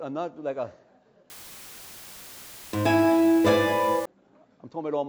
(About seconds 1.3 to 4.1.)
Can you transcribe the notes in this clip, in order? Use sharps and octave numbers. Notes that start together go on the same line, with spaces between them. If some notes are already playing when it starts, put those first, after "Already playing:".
G#2
E4 G#5
B4 C5 D5 F#5 G#5